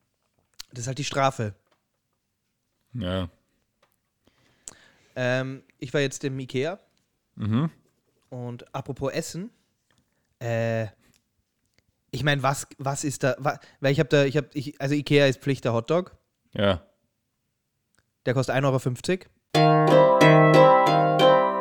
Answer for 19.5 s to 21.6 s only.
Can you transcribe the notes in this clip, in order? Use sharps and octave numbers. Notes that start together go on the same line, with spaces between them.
D#3 F5
G3 C4 E4
D#3 E5
G3 C4 E4 E5
D#3 F5
G3 C4 E4 G5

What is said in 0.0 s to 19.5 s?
Das ist halt die Strafe. Ja. Ähm, ich war jetzt im Ikea Mhm. und apropos Essen, äh, ich meine, was, was ist da, wa, weil ich habe da, ich habe, ich, also Ikea ist Pflicht der Hotdog, Ja, der kostet 1,50 Euro.